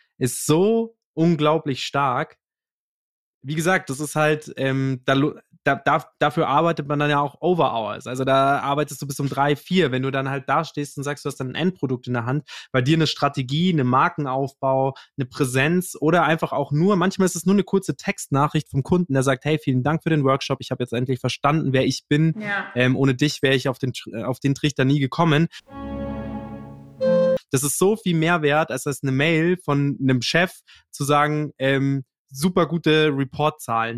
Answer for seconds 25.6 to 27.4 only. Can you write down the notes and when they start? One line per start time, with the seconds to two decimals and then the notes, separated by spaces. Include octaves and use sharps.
25.70 C#2 A2 C#4
27.01 A#2 F3 A3 C5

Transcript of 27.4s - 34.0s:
Das ist so viel mehr wert, als das eine Mail von einem Chef zu sagen, ähm, super gute Reportzahlen.